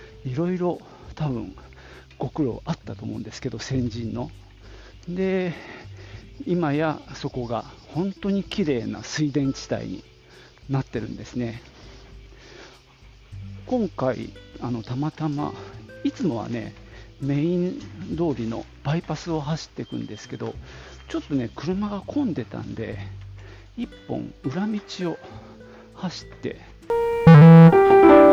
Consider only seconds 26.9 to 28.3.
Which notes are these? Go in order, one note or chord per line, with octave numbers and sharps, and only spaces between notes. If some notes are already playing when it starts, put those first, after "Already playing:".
Already playing: A#4
E3
D3
E3
G4
G4
E4
D4